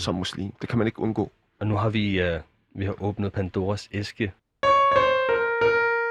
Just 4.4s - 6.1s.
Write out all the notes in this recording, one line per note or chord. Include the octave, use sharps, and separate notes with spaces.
C#5
C#5
C5
A#4
A#4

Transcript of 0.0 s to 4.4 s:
som muslim. Det kan man ikke undgå. Og nu har vi, øh, vi har åbnet Pandoras æske.